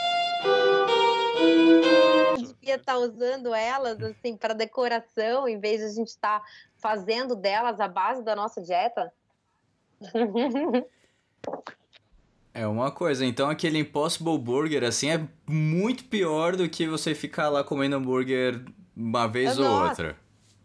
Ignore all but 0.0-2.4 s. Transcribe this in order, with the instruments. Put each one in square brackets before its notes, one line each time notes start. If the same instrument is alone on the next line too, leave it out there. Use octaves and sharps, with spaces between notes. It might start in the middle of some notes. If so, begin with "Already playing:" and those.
Already playing: [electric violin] F5
[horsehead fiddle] G4 [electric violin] B4
[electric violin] A#4
[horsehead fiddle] E4 [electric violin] B4
[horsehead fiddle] D#4 [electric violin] C5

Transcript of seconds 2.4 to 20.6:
que não devia estar tá usando elas assim para decoração em vez de a gente estar tá fazendo delas a base da nossa dieta? É uma coisa, então aquele Impossible Burger assim é muito pior do que você ficar lá comendo hambúrguer uma vez Nossa. ou outra.